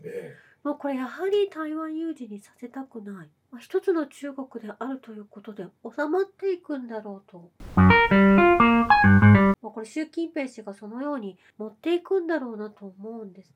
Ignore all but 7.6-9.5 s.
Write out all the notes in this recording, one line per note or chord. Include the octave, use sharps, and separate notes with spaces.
F#2
A#4
G3
F4
A#3
G#5
G2
G#2
G3